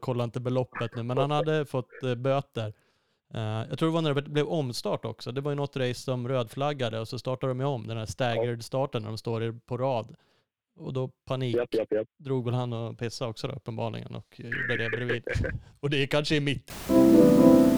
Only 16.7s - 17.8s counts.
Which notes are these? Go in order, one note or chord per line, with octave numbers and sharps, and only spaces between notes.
C2 C4 E4
A3
B3 D4
E3
E3 C4 E4